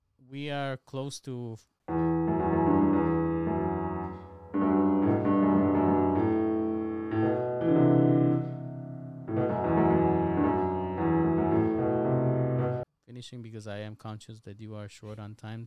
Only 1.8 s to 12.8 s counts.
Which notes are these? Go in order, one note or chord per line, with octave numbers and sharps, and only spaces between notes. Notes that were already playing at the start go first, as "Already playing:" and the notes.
E2
F#2
E2
F#2
G2
F#2
E2
F#2
G2
F#2
G2
A2
B2
G2
F#2
F#2
G2
F#2
F#2
A2
A2
B2
E3
D3
C3
A2
B2
F#2
E2
F#2
F#2
G2
F#2
E2
F#2
F#2
A2
B2
C3
B2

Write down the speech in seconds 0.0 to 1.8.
we are close to